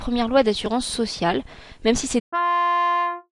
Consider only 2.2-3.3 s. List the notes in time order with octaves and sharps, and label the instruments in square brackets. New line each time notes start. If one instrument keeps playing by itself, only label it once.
[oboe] F4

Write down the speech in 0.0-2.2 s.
premières lois d'assurance sociale, même si ces